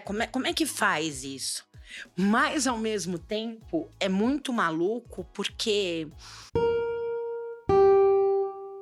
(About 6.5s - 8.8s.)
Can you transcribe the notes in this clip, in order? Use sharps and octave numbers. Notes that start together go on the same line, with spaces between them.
A#4
G4